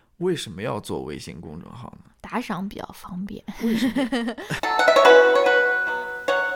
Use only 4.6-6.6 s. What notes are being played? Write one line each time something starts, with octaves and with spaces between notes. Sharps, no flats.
F#3 A4
F#5
E5
C#5
C#4 E4 F#4 B4
C#5
B2 F#4 B4
F#3 B3
F#3 C#5 F#5